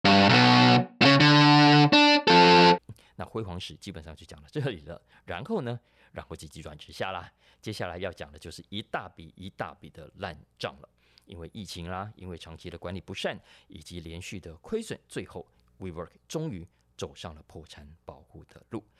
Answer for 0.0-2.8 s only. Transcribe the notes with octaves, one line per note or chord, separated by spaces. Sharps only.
G2
B1 B2
A#2 C#3
D3
D4
F3 A4